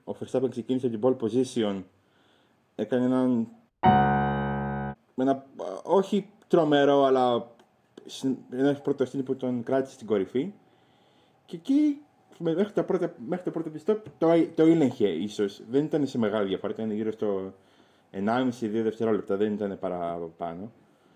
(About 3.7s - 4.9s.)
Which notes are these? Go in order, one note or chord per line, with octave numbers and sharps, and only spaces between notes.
C#2 F#5 A#5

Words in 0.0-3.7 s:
Ο Verstappen ξεκίνησε την pole position. Έκανε έναν,